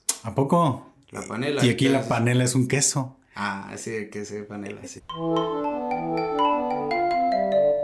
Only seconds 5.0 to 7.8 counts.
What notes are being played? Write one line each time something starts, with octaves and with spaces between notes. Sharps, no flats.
E3 C6
A4
C6
D4
A5
B3
E3 G5
A4
G5
D4
B5
A5
B3
D3 G5
F4 F5
C4 F5
G3 E5
D3 D5